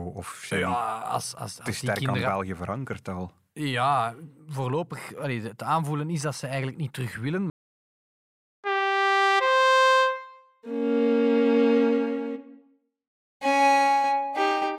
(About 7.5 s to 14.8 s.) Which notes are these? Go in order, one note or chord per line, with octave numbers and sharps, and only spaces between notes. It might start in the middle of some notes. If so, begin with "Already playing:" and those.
G4
C5
A#3 C#4
C#4 G#5
D#4 G4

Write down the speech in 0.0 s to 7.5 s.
Of zijn Ja, als, als, als die sterk kinderen... aan België verankerd al? Ja, voorlopig, allee, het aanvoelen is dat ze eigenlijk niet terug willen.